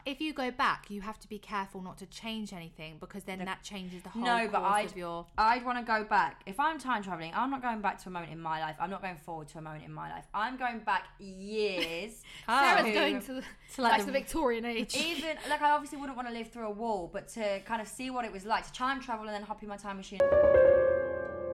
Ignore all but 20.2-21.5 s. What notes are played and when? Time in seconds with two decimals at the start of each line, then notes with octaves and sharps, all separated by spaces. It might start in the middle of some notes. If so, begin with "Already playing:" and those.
Already playing: C#5
20.32 D5
20.43 C#5
20.54 C5
20.65 C#5